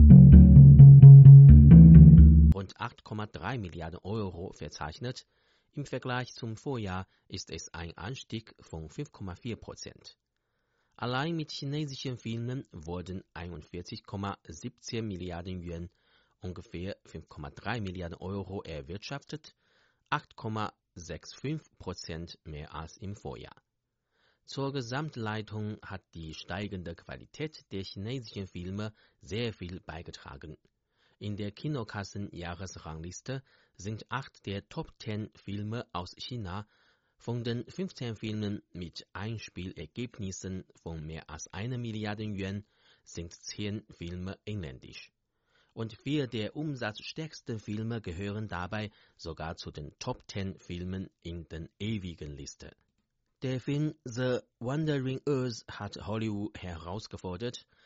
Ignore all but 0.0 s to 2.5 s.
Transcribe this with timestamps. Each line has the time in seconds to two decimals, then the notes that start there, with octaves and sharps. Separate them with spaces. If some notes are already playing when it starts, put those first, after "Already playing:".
Already playing: D2
0.10 C#3 F#3
0.32 D2 F#3
0.56 C#3
0.79 C#3
1.02 C#3
1.25 C#3
1.49 D2
1.71 D2 E3
1.94 D2
2.18 D2